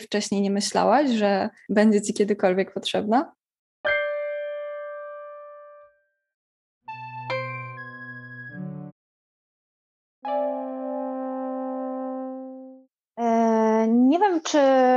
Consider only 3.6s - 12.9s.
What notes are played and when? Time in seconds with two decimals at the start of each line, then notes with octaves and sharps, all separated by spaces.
3.85 D5 G6 C7
6.88 B2 A5
7.30 C5 D7
7.77 G#6
8.55 D3 F#3
10.25 C4 D5 E5 G#5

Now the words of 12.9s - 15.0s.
Eee nie wiem, czy,